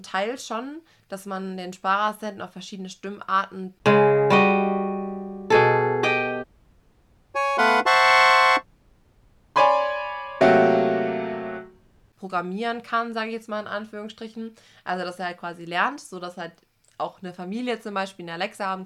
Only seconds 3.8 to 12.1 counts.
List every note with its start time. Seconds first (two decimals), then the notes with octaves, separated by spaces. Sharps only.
3.86 C#3 G#3
4.30 G3 F#4 D#5
5.50 B2 G#4 A4
6.03 G4 D#5 G5
7.35 C#5 G#5
7.58 A3 B3 B4 F5 F#5 C6
7.86 C5 E5 F#5 A5 C6 C#6
9.56 C#5 D5 G#5 B5 C6
10.41 C3 F#3 A3 A#3 F#4 G4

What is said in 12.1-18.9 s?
programmieren kann, sage ich jetzt mal in Anführungsstrichen. Also, dass er halt quasi lernt, sodass halt auch eine Familie zum Beispiel eine Alexa haben